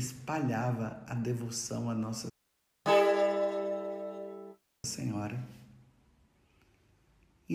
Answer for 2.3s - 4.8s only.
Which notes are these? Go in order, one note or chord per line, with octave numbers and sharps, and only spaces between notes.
G3 E4 A4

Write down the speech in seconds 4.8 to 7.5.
Senhora. E